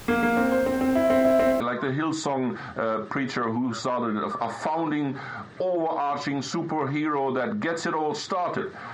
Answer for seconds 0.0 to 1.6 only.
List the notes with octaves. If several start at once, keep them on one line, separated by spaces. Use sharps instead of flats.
A#3
A#3
C4
C5
C4
C4
E4
C4
E4
C4